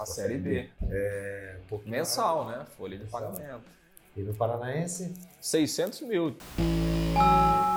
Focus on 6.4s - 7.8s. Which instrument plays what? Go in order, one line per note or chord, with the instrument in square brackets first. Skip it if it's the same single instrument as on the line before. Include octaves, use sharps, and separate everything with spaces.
[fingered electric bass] A1
[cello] F#3 [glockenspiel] G#5 E6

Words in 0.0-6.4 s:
A Série B. É, um Mensal, né? Folha de Mensal. pagamento. E no Paranaense, 600 mil.